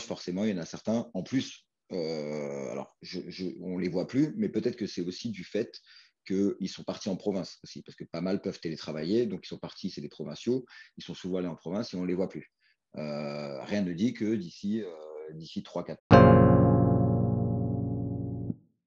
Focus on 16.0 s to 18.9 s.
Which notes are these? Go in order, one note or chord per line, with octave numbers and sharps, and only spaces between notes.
A#1 F#2 A#2 C#3 C5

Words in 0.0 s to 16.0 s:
forcément, il y en a certains. En plus, alors, on ne les voit plus, mais peut-être que c'est aussi du fait qu'ils sont partis en province aussi, parce que pas mal peuvent télétravailler. Donc, ils sont partis, c'est des provinciaux. Ils sont souvent allés en province et on ne les voit plus. rien ne dit que d'ici d'ici 3-4